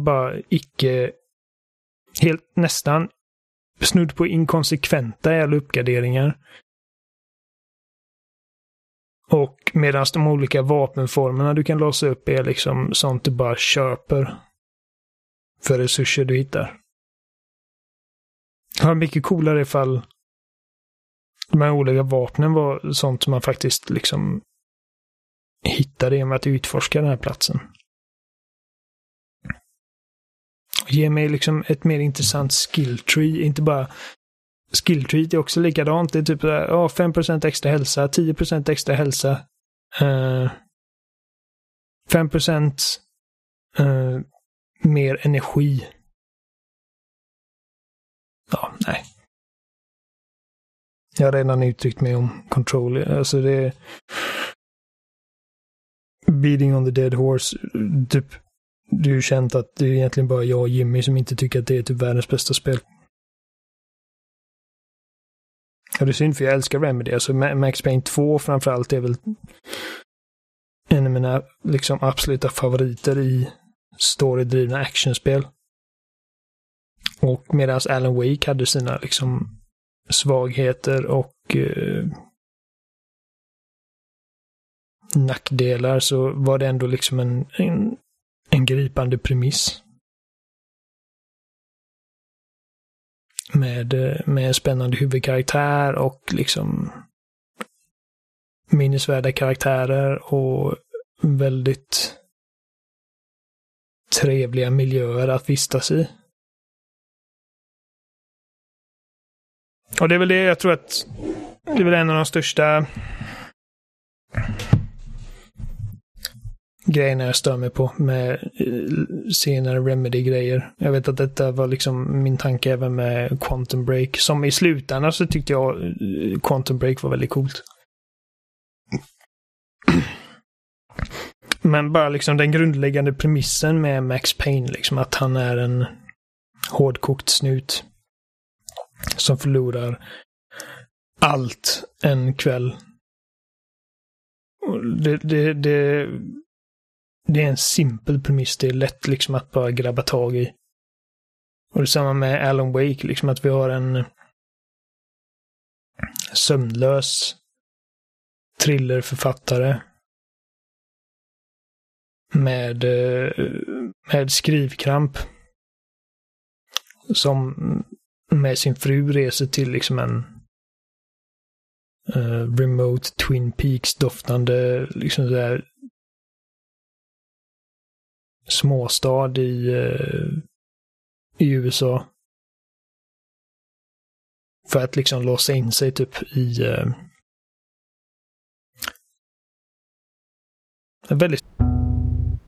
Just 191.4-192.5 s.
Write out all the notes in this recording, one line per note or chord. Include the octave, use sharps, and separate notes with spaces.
A1 E2 B2 B3